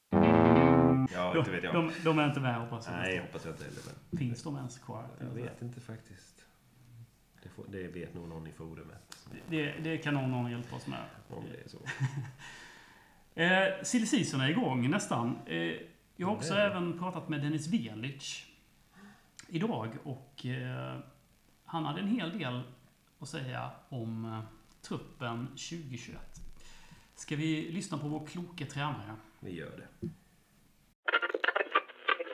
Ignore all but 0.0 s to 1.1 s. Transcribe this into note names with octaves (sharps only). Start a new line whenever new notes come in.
E2 G2
A2
A2
A#2
C3